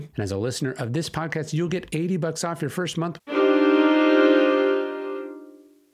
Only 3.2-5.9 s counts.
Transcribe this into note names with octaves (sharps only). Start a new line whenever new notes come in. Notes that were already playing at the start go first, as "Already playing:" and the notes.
D4 D#4 F4 G4 C5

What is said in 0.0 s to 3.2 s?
And as a listener of this podcast, you'll get 80 bucks off your first month